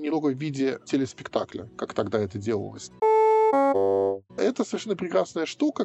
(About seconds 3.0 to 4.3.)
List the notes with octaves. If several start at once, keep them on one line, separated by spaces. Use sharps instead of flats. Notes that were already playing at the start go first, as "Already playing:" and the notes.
A4
C#4
G2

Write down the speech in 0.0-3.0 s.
немного в виде телеспектакля, как тогда это делалось.